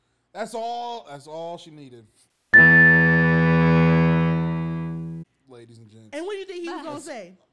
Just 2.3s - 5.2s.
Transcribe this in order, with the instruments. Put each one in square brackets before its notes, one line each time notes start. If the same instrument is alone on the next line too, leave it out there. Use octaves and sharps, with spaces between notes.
[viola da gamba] E2 E3 [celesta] A6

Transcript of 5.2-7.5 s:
ladies and gents. And what do you think he was going But- to say?